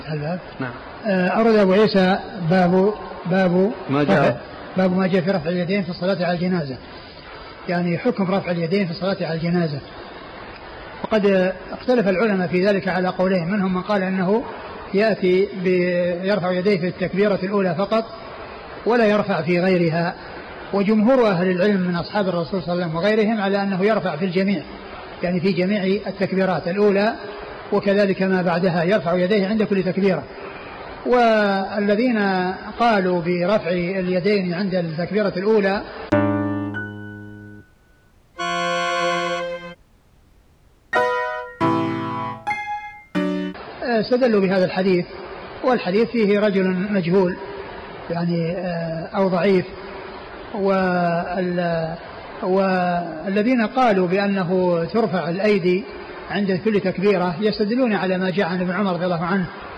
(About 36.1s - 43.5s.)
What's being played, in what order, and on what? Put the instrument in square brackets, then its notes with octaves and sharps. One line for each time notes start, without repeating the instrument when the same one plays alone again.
[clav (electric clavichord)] G#2 [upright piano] D4 D5
[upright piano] F#6
[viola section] F3 C5 [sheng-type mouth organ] F4 C#6 F#6
[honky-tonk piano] B4 D#5 F#5 F6 A#6
A2 C3 E3
G#5 C7
F#3 D4